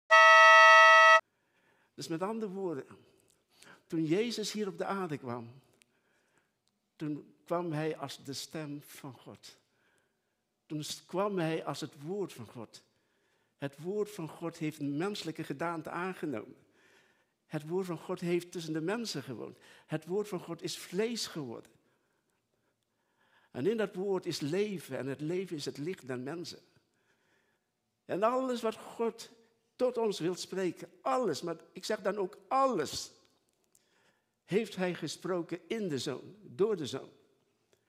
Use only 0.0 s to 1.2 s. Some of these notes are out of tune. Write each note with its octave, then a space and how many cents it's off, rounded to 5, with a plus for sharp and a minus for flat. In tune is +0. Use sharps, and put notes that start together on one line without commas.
E5 -30 A#5 -45 C#6 +10